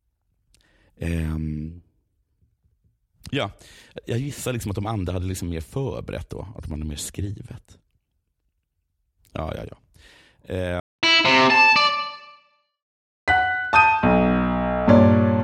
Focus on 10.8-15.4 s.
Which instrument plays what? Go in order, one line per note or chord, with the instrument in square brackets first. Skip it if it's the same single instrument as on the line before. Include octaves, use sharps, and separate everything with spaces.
[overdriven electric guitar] E4
C3
A5
D5
[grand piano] F#5 F#6 B6
A5 D#6 G6 D#7
B1
G2 A#2 C#5 D5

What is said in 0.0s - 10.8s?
Um, ja, jag gissar liksom att de andra hade liksom mer förberett då. Att de hade mer skrivet. Ja, ja, ja.